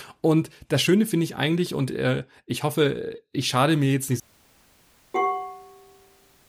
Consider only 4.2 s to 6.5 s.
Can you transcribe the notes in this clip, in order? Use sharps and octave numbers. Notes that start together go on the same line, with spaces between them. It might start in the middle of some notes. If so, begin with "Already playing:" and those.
G4 F#5 C#6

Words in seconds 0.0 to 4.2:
Und das Schöne finde ich eigentlich und äh, ich hoffe, ich schade mir jetzt nicht